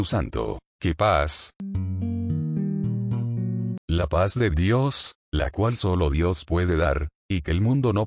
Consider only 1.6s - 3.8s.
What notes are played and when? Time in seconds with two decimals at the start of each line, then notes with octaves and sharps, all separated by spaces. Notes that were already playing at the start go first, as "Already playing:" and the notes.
Already playing: G3
1.74 F#2
2.02 A#3
2.29 D#3
2.57 G3
2.83 A#2
3.11 A#2
3.37 F#3